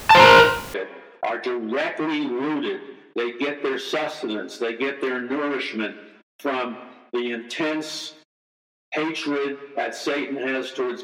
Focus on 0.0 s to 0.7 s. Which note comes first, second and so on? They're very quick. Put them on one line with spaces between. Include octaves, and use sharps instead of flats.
A5 C5 A#5 A#4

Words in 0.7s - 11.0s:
it are directly rooted. They get their sustenance, they get their nourishment from the intense hatred that Satan has towards